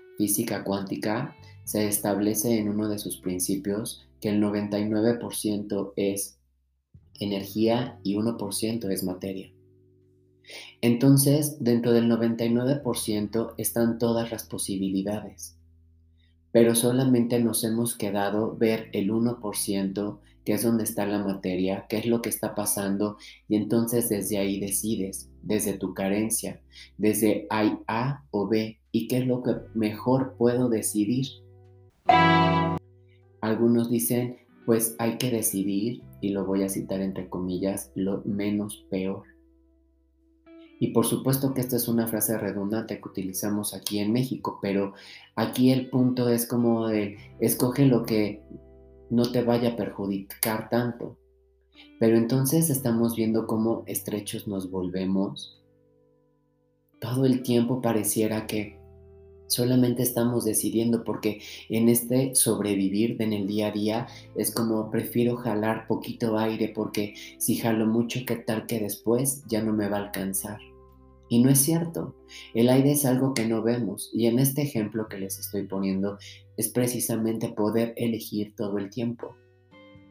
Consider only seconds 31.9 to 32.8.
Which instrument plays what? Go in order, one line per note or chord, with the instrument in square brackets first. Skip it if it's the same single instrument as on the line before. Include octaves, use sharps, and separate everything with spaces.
[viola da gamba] F#2 E3 [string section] E4 [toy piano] F#5